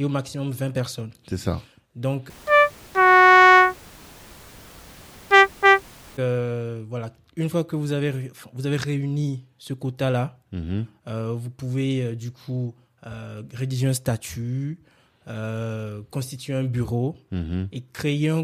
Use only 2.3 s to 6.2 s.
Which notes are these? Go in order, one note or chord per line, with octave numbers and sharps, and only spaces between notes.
D5
F#4
G4
G4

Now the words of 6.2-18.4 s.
euh, voilà, une fois que vous avez vous avez réuni ce quota-là, Mhm. euh, vous pouvez du coup rédiger un statut, constituer un bureau et créer un